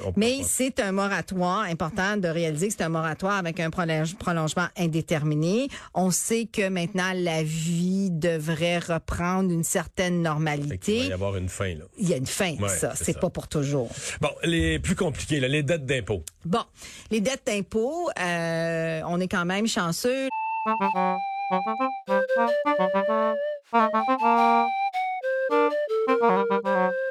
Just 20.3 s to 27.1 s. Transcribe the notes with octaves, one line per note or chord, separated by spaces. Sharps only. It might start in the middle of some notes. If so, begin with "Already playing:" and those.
Already playing: A5
A3
G3 A5
F#3 G5
F#3
A3
C4
G3 C5
C5
A#3
D5
D4 D5
F#3
G3
A3
A#3
A3 D#5
A3
G5
C4
A#3 A5
G5
F#5
C5
D4 A#4
D5
A4
C4 A#4
A#3
F#3
G3
G3
G3 C5
F#3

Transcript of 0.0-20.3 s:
Mais c'est un moratoire important de réaliser que c'est un moratoire avec un prolongement indéterminé. On sait que maintenant la vie devrait reprendre une certaine normalité y avoir une fin. Là. Il y a une fin, ça. C'est pas pour toujours. Bon, les plus compliqués, les dettes d'impôt. Bon, les dettes d'impôt, euh, on est quand même chanceux.